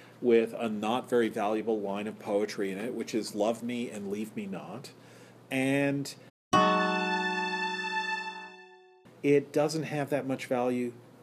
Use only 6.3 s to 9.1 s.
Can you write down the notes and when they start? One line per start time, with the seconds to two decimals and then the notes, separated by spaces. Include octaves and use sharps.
6.53 F#3 G#3 D#4 F#4 A5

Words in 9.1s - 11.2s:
it doesn't have that much value